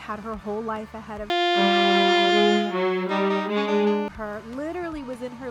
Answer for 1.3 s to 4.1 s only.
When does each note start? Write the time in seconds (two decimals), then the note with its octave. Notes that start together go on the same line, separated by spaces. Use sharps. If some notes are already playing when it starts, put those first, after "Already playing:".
Already playing: F4
1.57 G3
2.33 G#3
2.72 F#3
3.10 G3 D#4
3.30 D#4
3.49 G#3
3.56 C#4
3.68 D4
3.87 D4